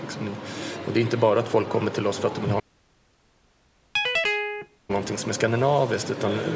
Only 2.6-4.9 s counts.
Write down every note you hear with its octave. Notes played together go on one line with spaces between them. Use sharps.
G#5
B4
E5
G#4